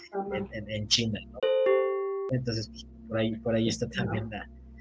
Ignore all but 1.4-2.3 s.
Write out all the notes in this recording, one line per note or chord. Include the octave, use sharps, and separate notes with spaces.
A4 C5
G4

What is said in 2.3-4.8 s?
Entonces, pues, por ahí, por ahí está también la,